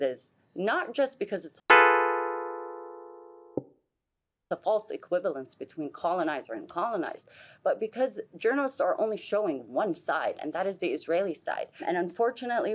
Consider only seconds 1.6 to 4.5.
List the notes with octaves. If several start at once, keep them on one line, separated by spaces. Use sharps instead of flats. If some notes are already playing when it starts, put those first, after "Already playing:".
F4 G#4 A4 B4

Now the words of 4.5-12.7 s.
a false equivalence between colonizer and colonized, but because journalists are only showing one side, and that is the Israeli side. And unfortunately,